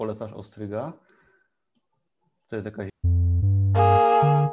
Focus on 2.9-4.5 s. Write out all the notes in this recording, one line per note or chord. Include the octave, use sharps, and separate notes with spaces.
F2
G2
A#3 G#4
D3